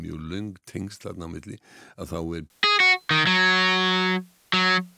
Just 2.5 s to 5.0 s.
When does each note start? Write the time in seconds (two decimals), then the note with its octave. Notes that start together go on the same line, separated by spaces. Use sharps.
2.64 G#4
2.80 F#4
3.11 D#3
3.27 F#3
4.53 F#3